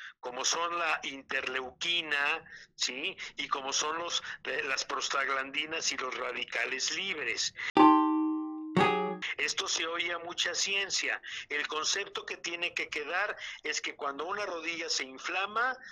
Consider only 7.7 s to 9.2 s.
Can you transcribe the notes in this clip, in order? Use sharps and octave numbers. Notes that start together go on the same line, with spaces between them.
D#4 G4 C6
F#3 G4 G#4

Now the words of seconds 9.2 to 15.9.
Esto se oye a mucha ciencia. El concepto que tiene que quedar es que cuando una rodilla se inflama,